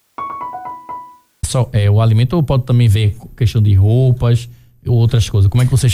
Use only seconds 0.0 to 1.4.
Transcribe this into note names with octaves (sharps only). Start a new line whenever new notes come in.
C#6
C#6
B5
F#5
B5
B5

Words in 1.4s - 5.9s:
Só, é o alimento ou pode também ver questão de roupas ou outras coisas? Como é que vocês